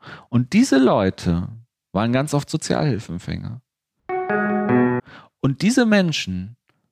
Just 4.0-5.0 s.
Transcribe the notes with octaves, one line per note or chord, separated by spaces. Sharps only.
F#4
G#3
F#4
B2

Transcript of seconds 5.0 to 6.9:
Und diese Menschen,